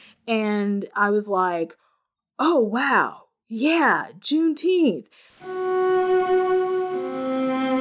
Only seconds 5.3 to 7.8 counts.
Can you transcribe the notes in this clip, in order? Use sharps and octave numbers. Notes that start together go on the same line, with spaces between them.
F#4
C4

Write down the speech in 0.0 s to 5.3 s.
And I was like, oh, wow, yeah, Juneteenth.